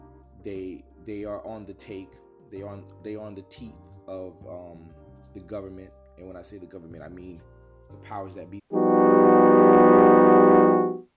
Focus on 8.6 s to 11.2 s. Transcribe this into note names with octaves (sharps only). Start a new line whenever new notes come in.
F3 G3 B3 D#4 F#4 G4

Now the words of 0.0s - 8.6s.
They they are on the take. They are on they are on the teeth of um, the government. And when I say the government, I mean the powers that be.